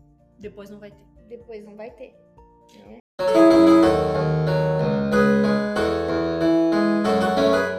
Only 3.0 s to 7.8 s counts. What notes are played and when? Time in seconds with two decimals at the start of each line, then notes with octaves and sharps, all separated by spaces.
3.19 F#3
3.28 A4
3.34 E4 G#4
3.50 F#2 E4 G#4
3.67 E4 G#4
3.83 D#2 F#4 A4
4.15 D#2
4.47 F#3
4.80 C#2
5.12 C#2 G#4 B4
5.44 G#3
5.76 E2 F#4 A4
6.09 E2
6.41 E3
6.72 G#3
7.04 F#2 F#4 A4
7.21 F#4 A4
7.37 F#2 A3 C#4
7.53 G#4 B4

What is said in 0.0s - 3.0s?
Depois não vai ter. Depois não vai ter. Né?